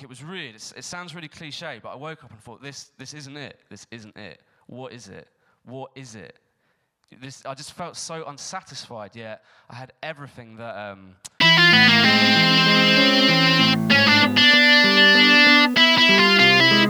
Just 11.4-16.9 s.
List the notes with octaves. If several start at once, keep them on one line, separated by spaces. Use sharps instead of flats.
E3 E4
F4
A2 B3
A#3
G#3 C4
E3
G#3
C#4
E3
A2
G#2 C#4
D4
B3
D4
B3
G3
B3
B3
B3 E4
E4
G3
F4
C3 F4
E4
G#3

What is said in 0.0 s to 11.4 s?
It was weird. It's, it sounds really cliche, but I woke up and thought, this, this isn't it. This isn't it. What is it? What is it? This, I just felt so unsatisfied, yet I had everything that, um,